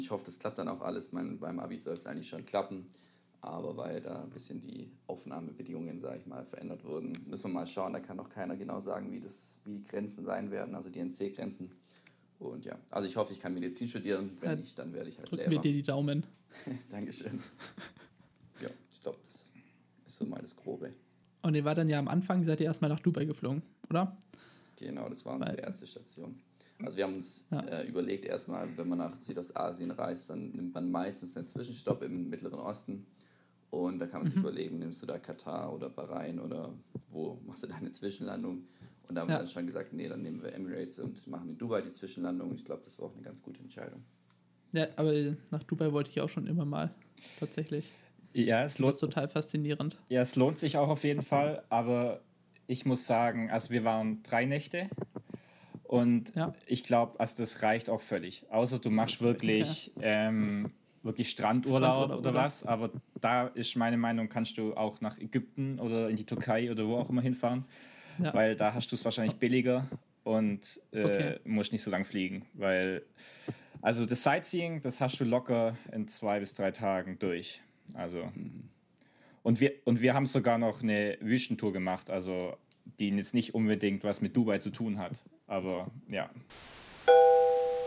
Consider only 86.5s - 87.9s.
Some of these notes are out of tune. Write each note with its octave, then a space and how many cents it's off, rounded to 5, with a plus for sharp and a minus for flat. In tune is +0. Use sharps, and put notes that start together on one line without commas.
B4 +0 E5 +0 G5 +20